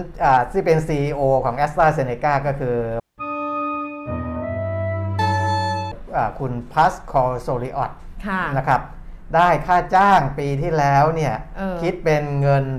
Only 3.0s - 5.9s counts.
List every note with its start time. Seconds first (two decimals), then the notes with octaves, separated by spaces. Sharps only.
3.20 D4 D#6
4.06 E2 D#5
4.41 G2 E4 E5
5.19 F#3 A5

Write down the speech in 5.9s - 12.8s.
อาคุณ Pascal Soriot ค่ะนะครับได้ค่าจ้างปีที่แล้วเนี่ยเออคิดเป็นเงิน